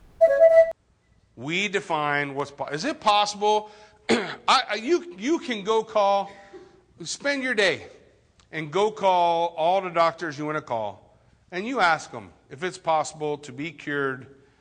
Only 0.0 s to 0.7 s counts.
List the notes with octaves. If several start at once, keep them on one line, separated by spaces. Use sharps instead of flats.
E5
C#5
E5
E5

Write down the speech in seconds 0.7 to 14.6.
We define what's possible. Is it possible? I, you, you can go call, spend your day and go call all the doctors you want to call, and you ask them, if it's possible to be cured